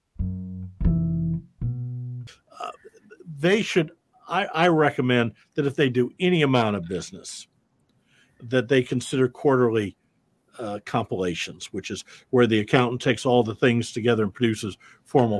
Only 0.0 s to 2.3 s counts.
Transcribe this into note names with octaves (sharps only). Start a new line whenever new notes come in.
F#2
F1 E3
B2